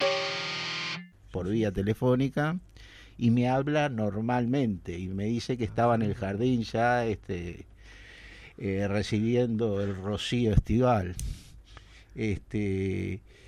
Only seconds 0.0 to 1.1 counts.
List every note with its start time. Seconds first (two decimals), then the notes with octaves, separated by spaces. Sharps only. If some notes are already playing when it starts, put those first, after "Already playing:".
0.01 D#3 F3 G4 C#5